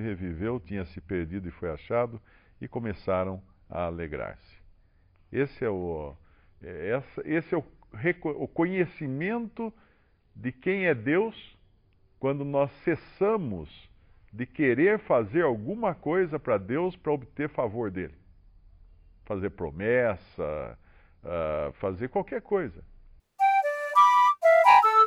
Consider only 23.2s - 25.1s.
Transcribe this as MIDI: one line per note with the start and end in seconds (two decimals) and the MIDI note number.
23.38 23.60 79
23.62 23.92 74
23.96 24.28 83
23.96 24.28 86
24.43 24.62 76
24.43 24.62 77
24.65 24.79 79
24.65 24.79 80
24.65 24.79 82
24.65 24.79 83
24.82 25.01 69
24.82 25.01 88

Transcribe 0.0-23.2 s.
reviveu, tinha se perdido e foi achado, e começaram a alegrar-se. Esse é o, é, esse é o, o conhecimento de quem é Deus quando nós cessamos de querer fazer alguma coisa para Deus para obter favor dele. Fazer promessa, uh, fazer qualquer coisa.